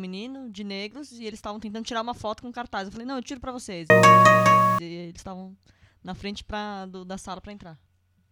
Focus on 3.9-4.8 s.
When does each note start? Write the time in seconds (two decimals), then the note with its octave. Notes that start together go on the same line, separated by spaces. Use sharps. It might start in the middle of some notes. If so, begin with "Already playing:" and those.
Already playing: A#2 F#3 D#5
4.03 C#5
4.25 D#5
4.46 C#5